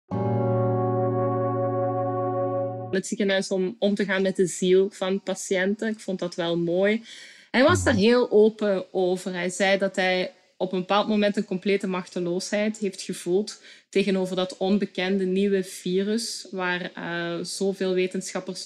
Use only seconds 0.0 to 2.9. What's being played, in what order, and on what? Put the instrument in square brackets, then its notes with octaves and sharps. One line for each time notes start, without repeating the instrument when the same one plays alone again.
[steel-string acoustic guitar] A#2 G3 [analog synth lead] C#4 [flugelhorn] F#4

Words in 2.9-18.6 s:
het ziekenhuis, om om te gaan met de ziel van patiënten. Ik vond dat wel mooi. Hij was daar heel open over. Hij zei dat hij op een bepaald moment een complete machteloosheid heeft gevoeld tegenover dat onbekende nieuwe virus, waar uh, zoveel wetenschappers